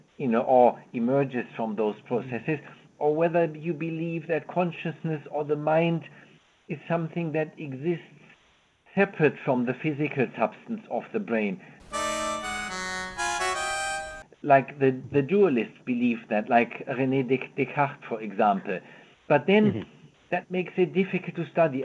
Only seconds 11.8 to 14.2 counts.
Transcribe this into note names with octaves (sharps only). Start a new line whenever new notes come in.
A3 D#4 D5
G#3 F#5
F#3
F4 G#5 B5
F#4 C#5 E5
D#5 G5